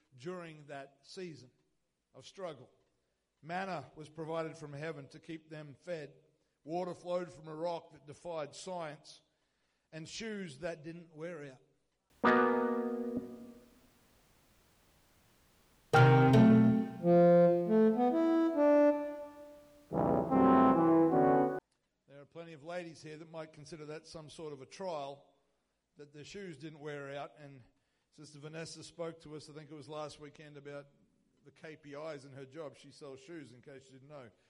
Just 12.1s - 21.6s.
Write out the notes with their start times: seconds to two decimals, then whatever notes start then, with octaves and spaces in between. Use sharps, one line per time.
12.24 A#3 B3 F#4 D#5 G#5
15.93 C3 D#3 A#4 G5 F6
16.33 B2 F#3 A3
17.03 F3
17.68 A3
17.96 B3
18.12 E4
18.55 D4
19.91 B1 E2 C#3 E3 G3 G#3
20.31 C2 G2 F#3 A3 C4
20.75 E3
21.11 D3 B3 C#4 D4 F#4